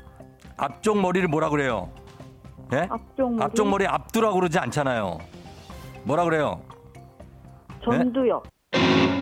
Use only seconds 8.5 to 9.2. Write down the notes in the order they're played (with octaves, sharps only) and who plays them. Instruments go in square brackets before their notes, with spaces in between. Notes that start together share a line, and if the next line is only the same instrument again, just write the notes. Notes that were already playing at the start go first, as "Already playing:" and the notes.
[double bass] F#2 [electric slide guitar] A2 E3 C4 F#4 C5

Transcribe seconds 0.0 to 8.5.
앞쪽 머리를 뭐라 그래요? 예? 앞쪽 머리. 앞쪽 머리 앞두라고 그러지 않잖아요. 뭐라 그래요? 전두엽.